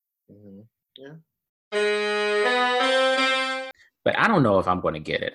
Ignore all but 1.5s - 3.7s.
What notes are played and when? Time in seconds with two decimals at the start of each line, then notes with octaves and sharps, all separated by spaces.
1.72 G#3
2.44 B3
2.80 C4
3.16 C4